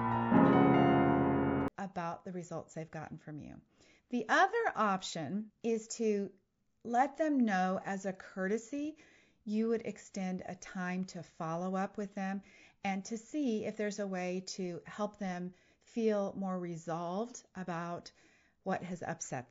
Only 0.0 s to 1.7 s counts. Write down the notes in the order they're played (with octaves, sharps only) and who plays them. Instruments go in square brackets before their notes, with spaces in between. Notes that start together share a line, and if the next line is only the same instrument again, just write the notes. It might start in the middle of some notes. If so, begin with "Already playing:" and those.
Already playing: [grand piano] A#1 A#2 B5
A#5
F1 F2 C#3 G#3
F#5
F5